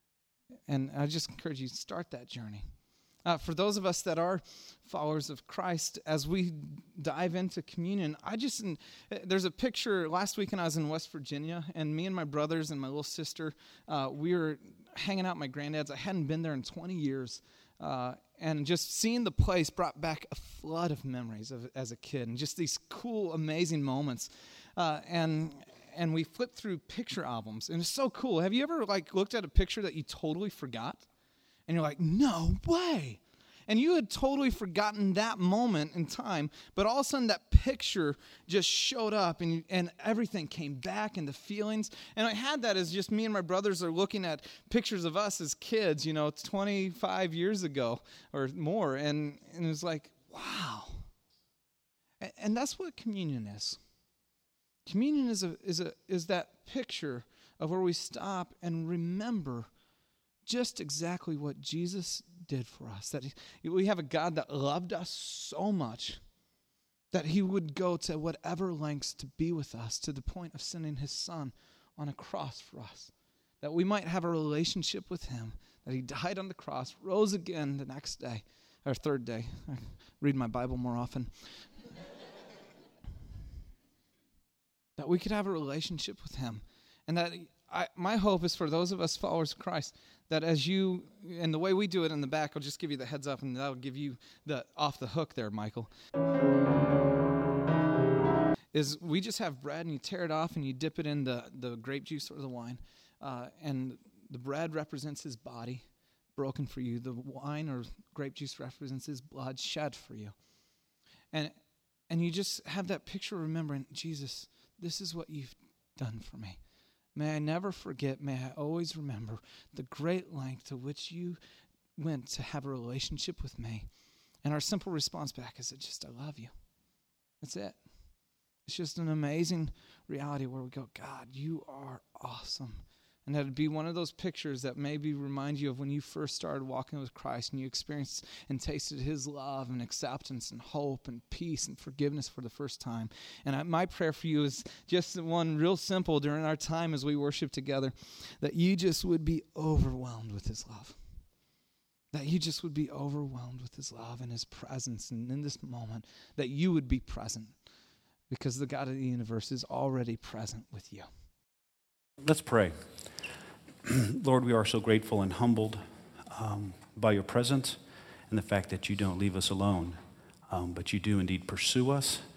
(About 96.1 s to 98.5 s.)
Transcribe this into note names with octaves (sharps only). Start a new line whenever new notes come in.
E3 C#4
C4
C#3
D4
D2
D4
D2 C#4
E3
C#3
E3 D#4
C3
C2
E4
D#4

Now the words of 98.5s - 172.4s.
Is we just have bread and you tear it off and you dip it in the the grape juice or the wine, uh, and the bread represents His body broken for you. The wine or grape juice represents His blood shed for you, and and you just have that picture remembering Jesus. This is what you've done for me. May I never forget, may I always remember the great length to which you went to have a relationship with me. And our simple response back is just, I love you. That's it. It's just an amazing reality where we go, God, you are awesome. And that'd be one of those pictures that maybe remind you of when you first started walking with Christ and you experienced and tasted His love and acceptance and hope and peace and forgiveness for the first time. And I, my prayer for you is just one real simple during our time as we worship together that you just would be overwhelmed with His love. That you just would be overwhelmed with His love and His presence. And in this moment, that you would be present because the God of the universe is already present with you. Let's pray. Lord, we are so grateful and humbled um, by your presence and the fact that you don't leave us alone, um, but you do indeed pursue us